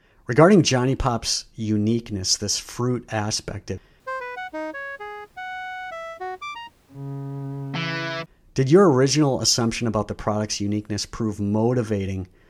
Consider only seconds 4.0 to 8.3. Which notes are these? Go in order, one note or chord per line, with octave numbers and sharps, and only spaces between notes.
C5
B4
F#5
D#4
C#5
G#4
F#5
E5
F#4
D6
A#5
C#3
E3